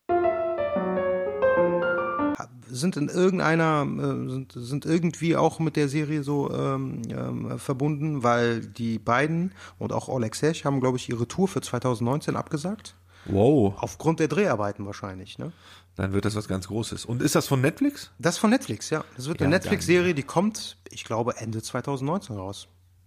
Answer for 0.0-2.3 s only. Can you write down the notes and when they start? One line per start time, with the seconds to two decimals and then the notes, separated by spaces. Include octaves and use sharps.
0.09 F4
0.24 E5
0.58 D5
0.76 F#3
0.97 C#5
1.26 G#4
1.42 C5
1.57 F3
1.82 F6
1.98 D6
2.19 D4